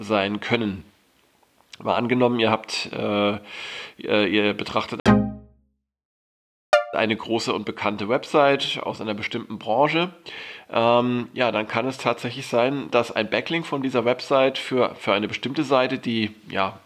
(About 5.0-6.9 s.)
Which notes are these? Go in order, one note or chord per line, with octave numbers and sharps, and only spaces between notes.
C2 A#2 G#3 C4 D#5 G5
D5 F5